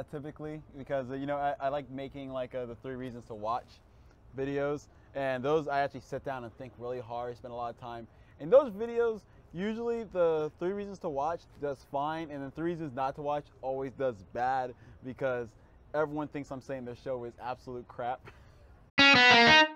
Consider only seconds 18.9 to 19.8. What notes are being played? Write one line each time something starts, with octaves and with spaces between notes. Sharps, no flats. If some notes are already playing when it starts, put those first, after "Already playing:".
C#4
B3
A#3
D#4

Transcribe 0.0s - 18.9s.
typically, because uh, you know I, I like making like uh, the three reasons to watch videos, and those I actually sit down and think really hard, spend a lot of time. And those videos, usually the three reasons to watch does fine, and the three reasons not to watch always does bad because everyone thinks I'm saying their show is absolute crap.